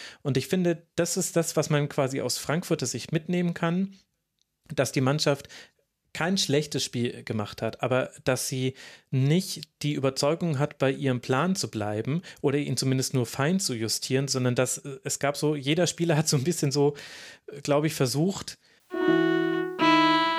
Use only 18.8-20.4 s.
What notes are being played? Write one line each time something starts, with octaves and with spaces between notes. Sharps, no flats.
E4 F#4
D#4
E3 E4
D#3 D#4 E4